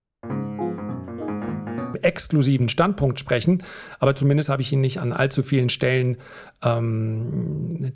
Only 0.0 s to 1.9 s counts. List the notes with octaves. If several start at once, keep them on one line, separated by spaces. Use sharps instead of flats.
A#2
G#2 C#3
F3 B3 F4 G#4
G#2
F#2 B2
A#2
A#3 D#4 G#4
G#2
A#2
G#2 D#3
A#2
B2 C#4